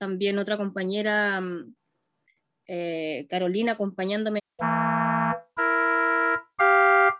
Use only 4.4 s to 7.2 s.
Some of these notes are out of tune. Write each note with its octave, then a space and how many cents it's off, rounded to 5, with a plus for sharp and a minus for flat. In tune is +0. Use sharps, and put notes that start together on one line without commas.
E3 -5 A#3 -45
E4 +10 A#4 +0
G4 +0 F5 +0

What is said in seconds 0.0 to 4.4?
también otra compañera, mm, eh, Carolina, acompañándome